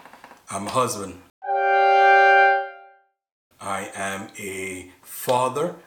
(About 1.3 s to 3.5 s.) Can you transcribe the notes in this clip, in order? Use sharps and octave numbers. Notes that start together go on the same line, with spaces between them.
G4 C#5 D5 F5 G5